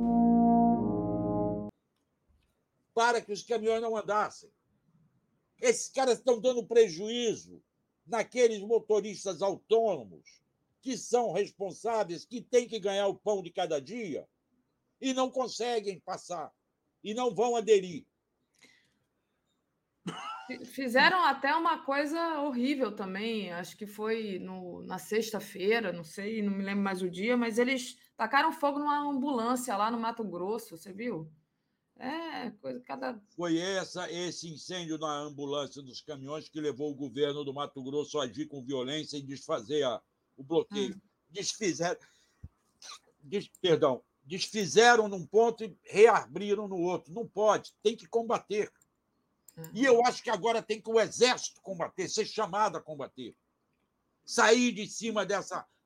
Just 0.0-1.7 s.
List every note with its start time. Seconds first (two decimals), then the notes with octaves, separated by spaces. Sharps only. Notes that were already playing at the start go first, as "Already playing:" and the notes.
Already playing: A#1 A#2 A#3
0.75 A#1 G#2 G#3